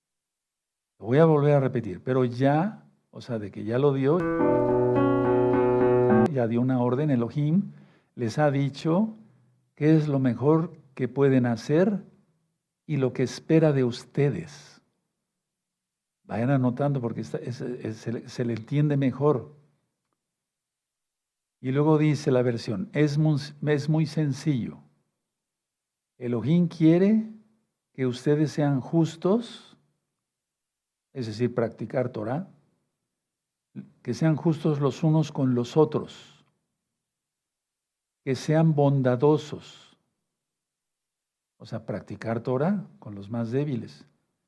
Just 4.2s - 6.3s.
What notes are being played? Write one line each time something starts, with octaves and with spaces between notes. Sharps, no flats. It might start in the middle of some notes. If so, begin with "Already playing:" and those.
Already playing: E3
B2 D4
B2
B2 C#4
B2
B2
B2
A2